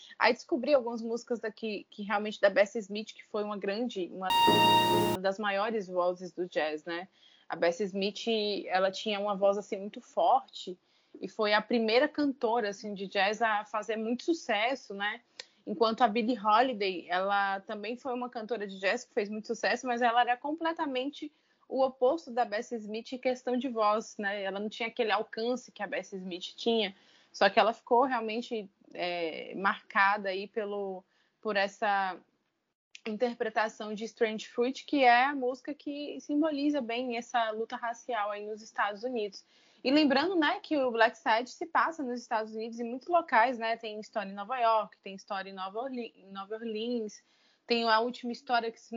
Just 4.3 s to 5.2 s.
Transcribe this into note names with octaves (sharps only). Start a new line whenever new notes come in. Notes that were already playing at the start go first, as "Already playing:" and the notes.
Already playing: A#5
A#2 F3 G#3 D#4 G#4
A#2 F3 G#3 D#4 G#4